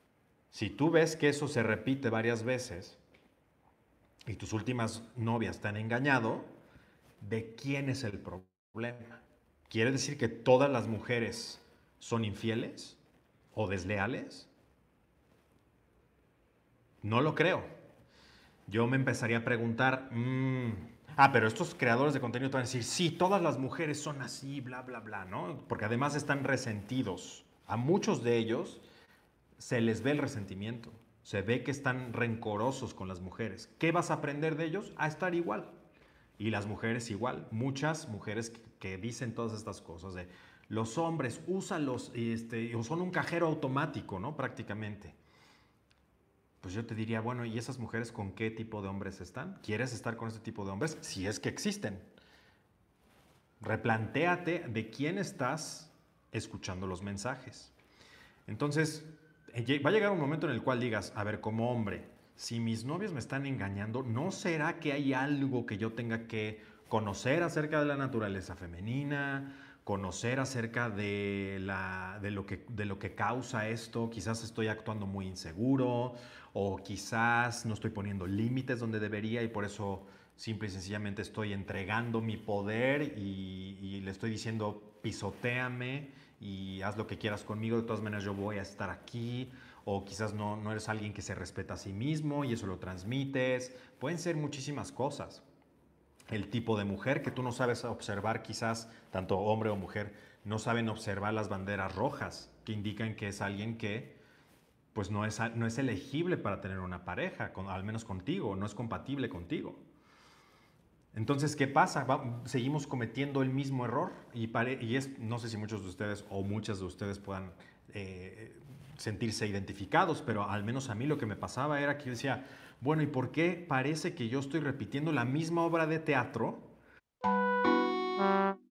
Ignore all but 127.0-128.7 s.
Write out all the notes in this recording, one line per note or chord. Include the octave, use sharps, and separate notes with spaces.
G3 B4 A5 B5
B3 D4 E4 F#4
G3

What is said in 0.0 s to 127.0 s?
si tú ves que eso se repite varias veces y tus últimas novias te han engañado, ¿de quién es el problema? ¿Quiere decir que todas las mujeres son infieles o desleales? No lo creo. Yo me empezaría a preguntar, mm, ah, pero estos creadores de contenido te van a decir, sí, todas las mujeres son así, bla, bla, bla, ¿no? Porque además están resentidos. A muchos de ellos se les ve el resentimiento, se ve que están rencorosos con las mujeres. ¿Qué vas a aprender de ellos? A estar igual. Y las mujeres igual, muchas mujeres que, dicen todas estas cosas de los hombres, úsalos, este, son un cajero automático, ¿no? Prácticamente. Pues yo te diría, bueno, ¿y esas mujeres con qué tipo de hombres están? ¿Quieres estar con este tipo de hombres? Si es que existen. Replantéate de quién estás escuchando los mensajes. Entonces, va a llegar un momento en el cual digas, a ver, como hombre, si mis novios me están engañando, ¿no será que hay algo que yo tenga que conocer acerca de la naturaleza femenina, conocer acerca de, la, de, lo que, de lo que causa esto? Quizás estoy actuando muy inseguro o quizás no estoy poniendo límites donde debería y por eso simple y sencillamente estoy entregando mi poder y, le estoy diciendo pisoteame y haz lo que quieras conmigo, de todas maneras yo voy a estar aquí o quizás no, no eres alguien que se respeta a sí mismo y eso lo transmites. Pueden ser muchísimas cosas. El tipo de mujer que tú no sabes observar, quizás tanto hombre o mujer, no saben observar las banderas rojas que indican que es alguien que pues no es, no es elegible para tener una pareja, con, al menos contigo, no es compatible contigo. Entonces, ¿qué pasa? seguimos cometiendo el mismo error y, es, no sé si muchos de ustedes o muchas de ustedes puedan eh, sentirse identificados, pero al menos a mí lo que me pasaba era que yo decía, bueno, ¿y por qué parece que yo estoy repitiendo la misma obra de teatro